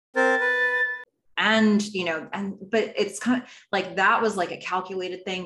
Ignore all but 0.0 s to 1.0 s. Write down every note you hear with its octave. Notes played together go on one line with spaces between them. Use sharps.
C4 A#4 C5 A6
B4